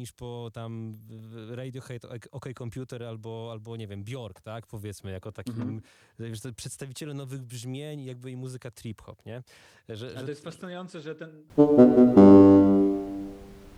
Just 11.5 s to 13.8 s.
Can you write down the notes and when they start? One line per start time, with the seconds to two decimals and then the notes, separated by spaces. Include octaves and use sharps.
11.58 D3
11.77 B2
11.96 B2
12.16 G2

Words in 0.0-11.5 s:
niż po tam Radiohead, OK Computer albo, albo nie wiem, Bjork, tak, powiedzmy, jako takim to przedstawiciele nowych brzmień jakby i muzyka trip-hop, nie? Że, Ale to jest fascynujące, że ten,